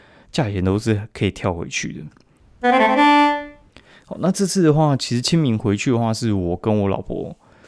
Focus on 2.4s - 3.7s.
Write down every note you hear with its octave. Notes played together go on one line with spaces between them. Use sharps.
B3
C4
A3
C4
D4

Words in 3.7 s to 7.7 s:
好，那这次的话，其实清明回去的话，是我跟我老婆，